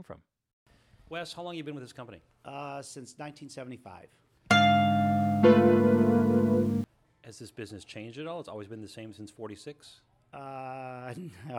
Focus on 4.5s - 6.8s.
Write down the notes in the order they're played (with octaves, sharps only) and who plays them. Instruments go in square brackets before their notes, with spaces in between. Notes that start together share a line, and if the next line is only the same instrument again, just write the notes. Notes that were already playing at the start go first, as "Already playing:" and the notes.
[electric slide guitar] G#2 D3 [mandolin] F5
[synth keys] A3 F4 B4 [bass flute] A#3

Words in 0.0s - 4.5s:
from. Wes, how long have you been with this company? Uh, since 1975.